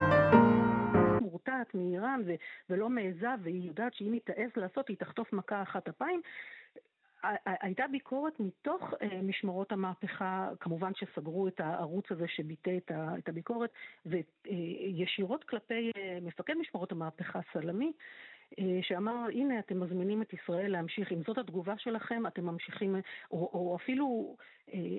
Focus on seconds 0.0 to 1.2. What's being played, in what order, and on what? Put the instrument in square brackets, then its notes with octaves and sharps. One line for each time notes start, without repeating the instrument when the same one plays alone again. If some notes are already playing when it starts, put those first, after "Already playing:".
Already playing: [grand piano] G1 G2 D#3 C5
D5
A#1 A#2 G#3 A#4
A#1 G#2 F3 G#3